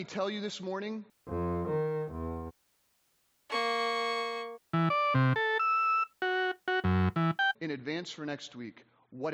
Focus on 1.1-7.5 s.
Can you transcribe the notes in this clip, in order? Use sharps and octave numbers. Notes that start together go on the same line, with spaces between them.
F2
D#3
E2
A#3 C#6
E3
D5
C3
A4
E6
F#4
F#4
F#2
E3
G5